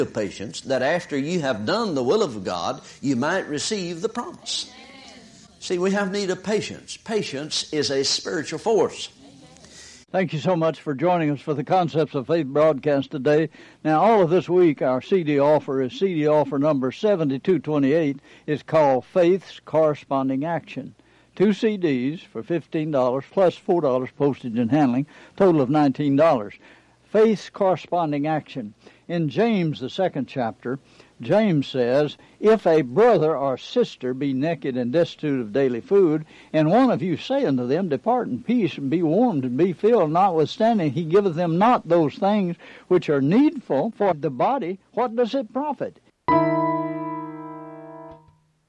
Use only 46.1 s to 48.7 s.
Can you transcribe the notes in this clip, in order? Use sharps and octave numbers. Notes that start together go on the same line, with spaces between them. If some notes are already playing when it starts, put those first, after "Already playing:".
D#3 E4 B5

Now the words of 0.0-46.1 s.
of patience, that after you have done the will of God, you might receive the promise. See, we have need of patience. Patience is a spiritual force. Thank you so much for joining us for the Concepts of Faith broadcast today. Now, all of this week, our CD offer is CD offer number 7228. is called Faith's Corresponding Action. Two CDs for $15 plus $4 postage and handling, total of $19. Faith's Corresponding Action. In James, the second chapter, James says, If a brother or sister be naked and destitute of daily food, and one of you say unto them, Depart in peace, and be warmed, and be filled, notwithstanding he giveth them not those things which are needful for the body, what does it profit?